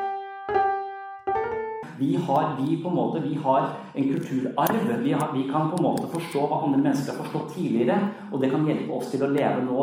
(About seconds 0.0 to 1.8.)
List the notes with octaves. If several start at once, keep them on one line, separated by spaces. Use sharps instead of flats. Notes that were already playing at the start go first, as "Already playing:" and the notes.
Already playing: G4
G#4
G4
G4
A4
A#4
A4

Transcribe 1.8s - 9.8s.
Vi har, vi på en måte, vi har en kulturarv. Vi, har, vi, kan på en måte forstå hva andre mennesker har forstått tidligere. Og det kan hjelpe oss til å leve nå.